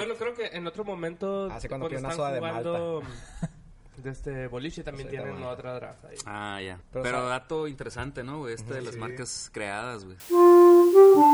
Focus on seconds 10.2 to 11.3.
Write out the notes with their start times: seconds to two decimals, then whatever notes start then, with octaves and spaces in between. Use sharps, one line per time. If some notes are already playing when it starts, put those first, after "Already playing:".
10.31 F4
10.93 G4
11.16 D4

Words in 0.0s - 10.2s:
Bueno, creo que en otro momento, Ah, sí, cuando una están soda de jugando de este boliche, también Sí, tienen otra draft ahí. Ah, ya. Pero, Pero, o sea- dato interesante, ¿no, güey? Este de las Sí. marcas creadas, güey.